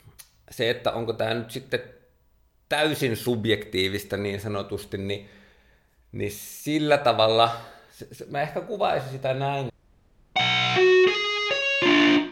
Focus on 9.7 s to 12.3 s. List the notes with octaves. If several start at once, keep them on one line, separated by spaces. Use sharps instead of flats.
B1 F#5
F#4
G#4
C#5
D4 F4